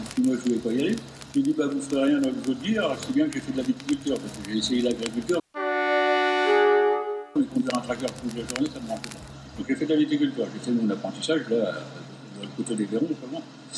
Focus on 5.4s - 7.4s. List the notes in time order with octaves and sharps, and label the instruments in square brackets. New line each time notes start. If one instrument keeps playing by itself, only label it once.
[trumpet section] D4 F#4 [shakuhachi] D5
[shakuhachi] G#4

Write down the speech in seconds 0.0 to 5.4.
moi je ne voulais pas y aller. J'ai dit, bah, vous ne ferez rien dans le veux dire, c'est bien que j'ai fait de la viticulture, parce que j'ai essayé l'agriculture,